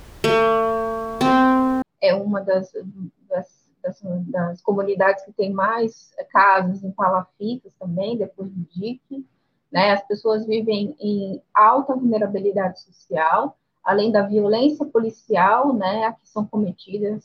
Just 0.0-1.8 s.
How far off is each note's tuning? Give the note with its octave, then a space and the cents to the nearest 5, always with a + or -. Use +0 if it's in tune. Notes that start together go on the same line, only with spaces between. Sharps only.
A3 +40
C4 -10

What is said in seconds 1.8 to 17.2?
é uma das, das das, das comunidades que tem mais casas em palafitas também, depois do DIC. Né? As pessoas vivem em alta vulnerabilidade social, além da violência policial, né, que são cometidas